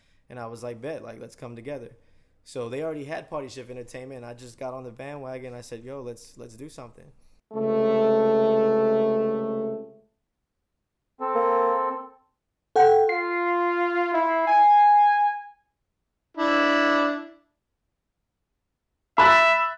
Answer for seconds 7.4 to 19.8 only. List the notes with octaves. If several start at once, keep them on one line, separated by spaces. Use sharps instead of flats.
C#2 C3 A3
C4 A4
A#3
A4 F#5 G5
F4 C7
E4
G#5
D4 E4
E5 B5 F#6 A6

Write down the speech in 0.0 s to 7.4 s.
And I was like, "Bet, like let's come together." So they already had Party Shift Entertainment. I just got on the bandwagon. I said, "Yo, let's let's do something."